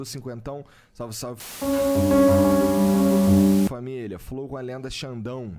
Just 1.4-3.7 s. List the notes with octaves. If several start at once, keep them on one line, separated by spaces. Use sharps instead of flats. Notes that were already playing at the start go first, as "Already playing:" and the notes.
C#4
C#4
G2
C#4
G2
C#4
G3
G3
C#4
G3
G2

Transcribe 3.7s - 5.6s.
família. Flow com a lenda Xandão.